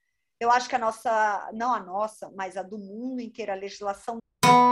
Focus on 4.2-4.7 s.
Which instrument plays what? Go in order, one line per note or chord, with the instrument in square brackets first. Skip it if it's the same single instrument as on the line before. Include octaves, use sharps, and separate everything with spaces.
[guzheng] B3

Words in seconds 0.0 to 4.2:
Eu acho que a nossa, não a nossa, mas a do mundo inteiro, a legislação